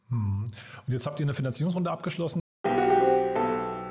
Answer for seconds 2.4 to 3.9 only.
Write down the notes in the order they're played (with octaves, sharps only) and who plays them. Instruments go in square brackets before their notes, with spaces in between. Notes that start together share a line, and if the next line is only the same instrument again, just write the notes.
[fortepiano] B1 G4
F#4
G4
C4
B1 A4